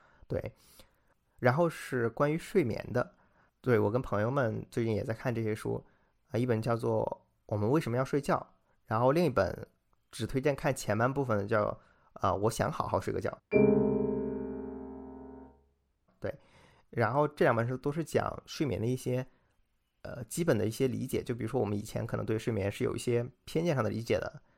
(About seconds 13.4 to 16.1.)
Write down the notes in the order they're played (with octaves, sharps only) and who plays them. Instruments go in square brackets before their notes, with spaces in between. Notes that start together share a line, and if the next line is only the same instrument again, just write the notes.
[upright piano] C#2 C3 G#3 A3 D7